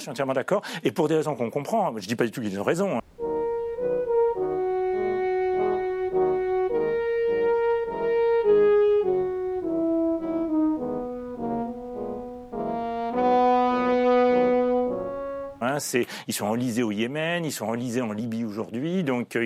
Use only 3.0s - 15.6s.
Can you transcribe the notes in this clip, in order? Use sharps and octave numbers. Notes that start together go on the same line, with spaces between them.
D#2 D#3 F#3 A#4
F#2 D#3 F#3 B4
A#4
F#2 D#3 F#3 F#4
A#2 G#3
E2 B2 G#3
D#2 D#3 F#3 F#4
D#2 D#3 G#3 A#4
G#2 F#3
F#2 E3 G#3 A#4
G#2 D#3 G#3 G#4
F#2 C#3 F#3 F#4
F#2 D#3 F#3 E4
D#2 D#3 F#3 E4
D#4
E2 D#3 G#3 B3
D#2 C#3 F#3 A#3
B3
A#2 G#3
F#2 E3 G#3 A#3
G#2 F#3 B3
A#2 F#3
D#2 D#3 F#3
A#2 F#3 C#4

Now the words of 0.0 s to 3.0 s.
Je suis entièrement d'accord. Et pour des raisons qu'on comprend. Je ne dis pas du tout qu'ils ont raison.